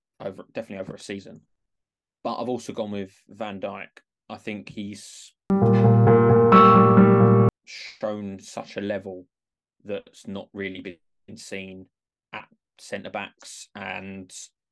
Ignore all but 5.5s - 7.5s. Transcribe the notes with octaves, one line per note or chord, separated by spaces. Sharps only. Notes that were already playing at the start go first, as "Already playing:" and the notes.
Already playing: G3
A#2
A#2
A#2
A#2
G3 C#6 E6
G3
G3
A#2